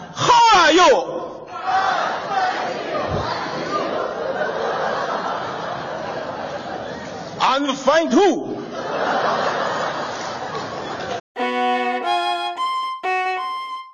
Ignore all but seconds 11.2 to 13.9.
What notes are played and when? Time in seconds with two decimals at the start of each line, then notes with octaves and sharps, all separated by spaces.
11.37 B3 F#4
12.03 F4 G#5
12.58 C6
13.03 F#4
13.37 C6